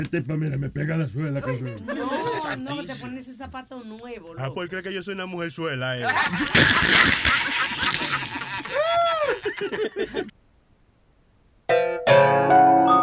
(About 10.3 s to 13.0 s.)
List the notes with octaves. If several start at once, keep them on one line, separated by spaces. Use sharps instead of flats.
F3 B4 E5 F5
A2 C#3 F3 E5 A5
E4 F#5
A#5 D6 D#6